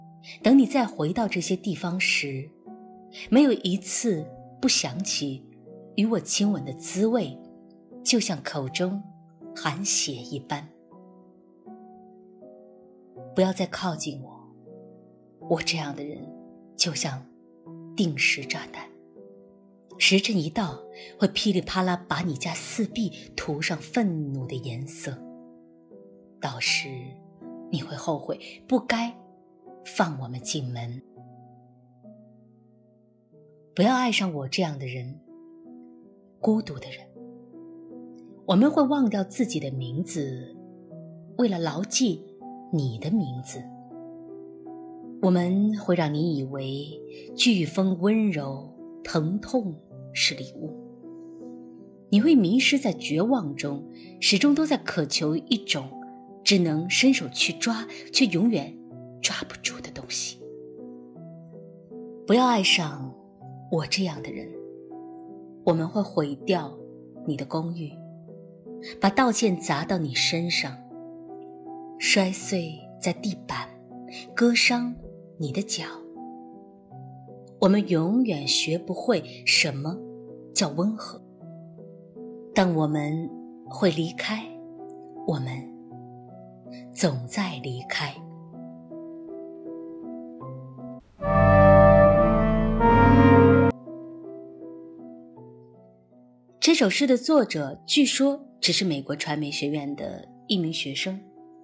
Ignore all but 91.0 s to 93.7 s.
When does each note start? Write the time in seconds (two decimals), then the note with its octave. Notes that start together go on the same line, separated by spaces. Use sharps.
91.23 F#1 G2 D#3 D5 E5
92.08 D1 E3 A3
92.80 G2 C#3 A#3 C4 A#4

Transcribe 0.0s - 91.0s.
等你再回到这些地方时，没有一次不想起与我亲吻的滋味，就像口中。含血一般，不要再靠近我。我这样的人，就像定时炸弹，时辰一到，会噼里啪啦把你家四壁涂上愤怒的颜色。到时你会后悔，不该放我们进门。不要爱上我这样的人，孤独的人。我们会忘掉自己的名字，为了牢记你的名字。我们会让你以为飓风温柔，疼痛是礼物。你会迷失在绝望中，始终都在渴求一种只能伸手去抓，却永远抓不住的东西。不要爱上我这样的人。我们会毁掉你的公寓。把道歉砸到你身上，摔碎在地板，割伤你的脚。我们永远学不会什么叫温和，但我们会离开，我们总在离开。